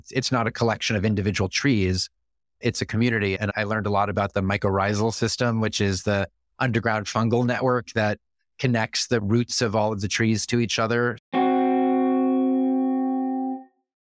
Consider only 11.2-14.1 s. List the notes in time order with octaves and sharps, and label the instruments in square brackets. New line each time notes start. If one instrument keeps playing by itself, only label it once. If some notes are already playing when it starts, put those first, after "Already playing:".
[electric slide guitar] C4 F#4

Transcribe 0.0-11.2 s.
It's not a collection of individual trees. It's a community. And I learned a lot about the mycorrhizal system, which is the underground fungal network that connects the roots of all of the trees to each other.